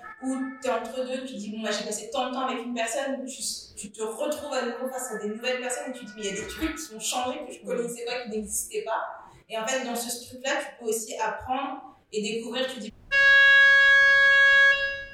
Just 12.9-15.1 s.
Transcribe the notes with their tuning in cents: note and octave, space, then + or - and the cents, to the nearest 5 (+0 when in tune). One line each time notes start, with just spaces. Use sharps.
C#5 -5